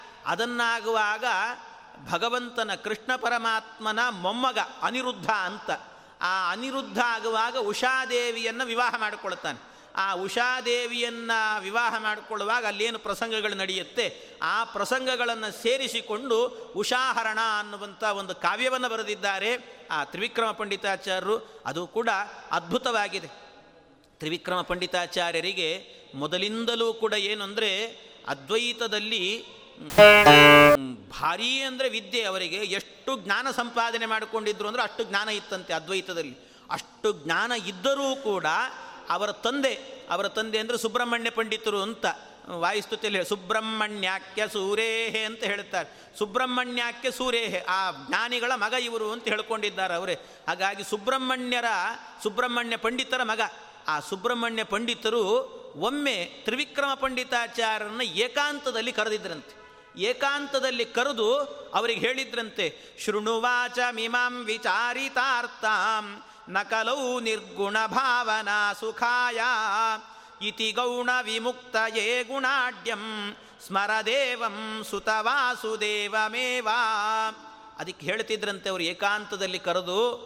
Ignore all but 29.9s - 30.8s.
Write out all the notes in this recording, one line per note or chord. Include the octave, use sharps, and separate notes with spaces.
G#3
D3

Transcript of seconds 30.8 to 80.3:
ಭಾರೀ ಅಂದರೆ ವಿದ್ಯೆ ಅವರಿಗೆ. ಎಷ್ಟು ಜ್ಞಾನ ಸಂಪಾದನೆ ಮಾಡಿಕೊಂಡಿದ್ರು ಅಂದರೆ ಅಷ್ಟು ಜ್ಞಾನ ಇತ್ತಂತೆ ಅದ್ವೈತದಲ್ಲಿ. ಅಷ್ಟು ಜ್ಞಾನ ಇದ್ದರೂ ಕೂಡ ಅವರ ತಂದೆ ಅವರ ತಂದೆ ಅಂದರೆ ಸುಬ್ರಹ್ಮಣ್ಯ ಪಂಡಿತರು ಅಂತ ವಾಯುಸ್ತುತಿಯಲ್ಲಿ ಸುಬ್ರಹ್ಮಣ್ಯಾಕ್ಯ ಸೂರೇಹೆ ಅಂತ ಹೇಳ್ತಾರೆ. ಸುಬ್ರಹ್ಮಣ್ಯಾಕ್ಯ ಸೂರೇಹೆ. ಆ ಜ್ಞಾನಿಗಳ ಮಗ ಇವರು ಅಂತ ಹೇಳ್ಕೊಂಡಿದ್ದಾರೆ ಅವರೇ. ಹಾಗಾಗಿ ಸುಬ್ರಹ್ಮಣ್ಯರ, ಸುಬ್ರಹ್ಮಣ್ಯ ಪಂಡಿತರ ಮಗ. ಆ ಸುಬ್ರಹ್ಮಣ್ಯ ಪಂಡಿತರು ಒಮ್ಮೆ ತ್ರಿವಿಕ್ರಮ ಪಂಡಿತಾಚಾರ್ಯರನ್ನು ಏಕಾಂತದಲ್ಲಿ ಕರೆದಿದ್ರಂತೆ. ಏಕಾಂತದಲ್ಲಿ ಕರೆದು ಅವರಿಗೆ ಹೇಳಿದ್ರಂತೆ. ಶೃಣುವಾಚ ಮಿಮಾಂ ವಿಚಾರಿತಾರ್ಥಾಂ. ನಕಲೌ ನಿರ್ಗುಣ ಭಾವನಾ ಸುಖಾಯ. ಇತಿ ಗೌಣ ವಿಮುಕ್ತಯೇ ಗುಣಾಢ್ಯಂ ಸ್ಮರದೇವಂ ಸುತವಾಸುದೇವಮೇವಾ ಅದಕ್ಕೆ ಹೇಳ್ತಿದ್ರಂತೆ ಅವರು ಏಕಾಂತದಲ್ಲಿ ಕರೆದು,